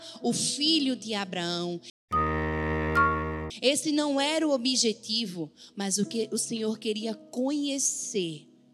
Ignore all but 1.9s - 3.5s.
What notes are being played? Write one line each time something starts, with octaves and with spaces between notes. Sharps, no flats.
D#2 D#6
C#6 F6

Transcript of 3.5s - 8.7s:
Esse não era o objetivo, mas o que o Senhor queria conhecer